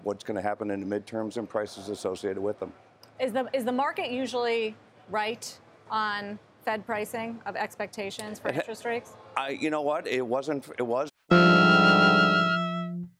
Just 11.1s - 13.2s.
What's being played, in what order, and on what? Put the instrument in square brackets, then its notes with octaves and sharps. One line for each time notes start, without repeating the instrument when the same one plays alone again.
[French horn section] G#2 D3 G3 [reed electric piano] F3 [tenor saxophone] E5 [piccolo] F6